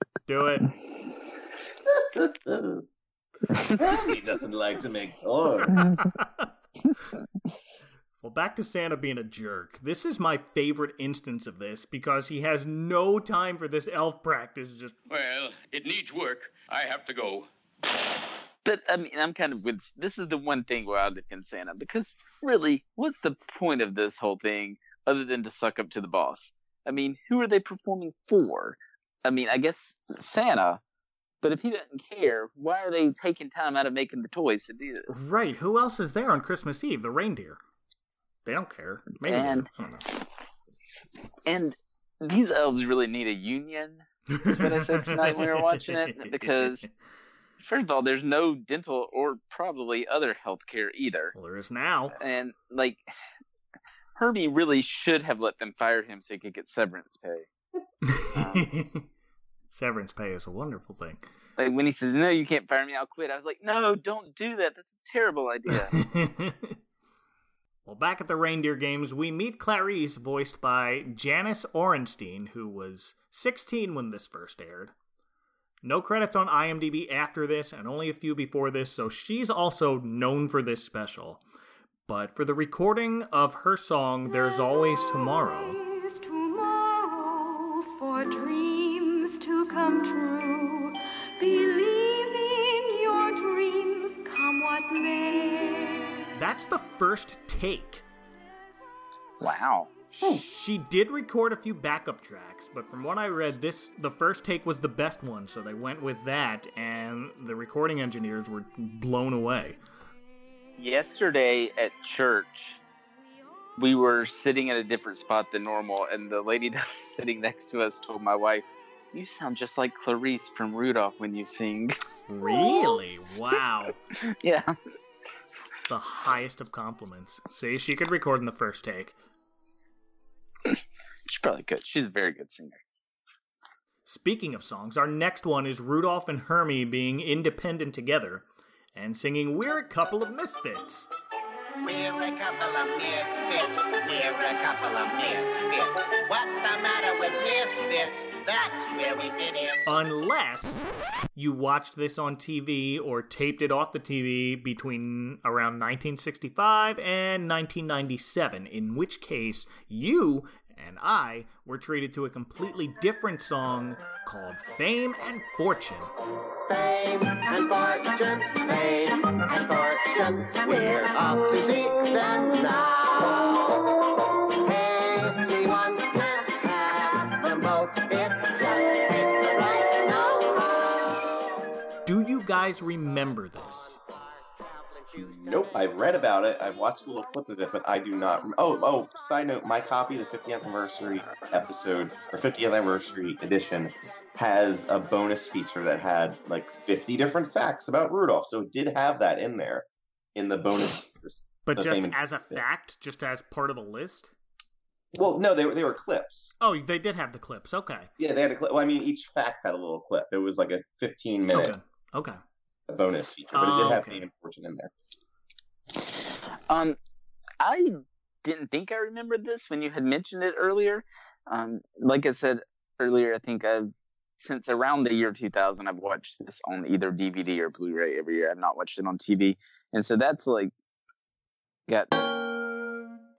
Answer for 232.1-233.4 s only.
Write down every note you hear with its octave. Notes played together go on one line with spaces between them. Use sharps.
A#3 C#4 A#4 G5